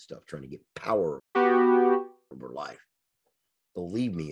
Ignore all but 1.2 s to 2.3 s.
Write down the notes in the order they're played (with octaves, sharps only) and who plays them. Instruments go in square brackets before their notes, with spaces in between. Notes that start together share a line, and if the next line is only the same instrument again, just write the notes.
[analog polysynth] B3 F#4 G4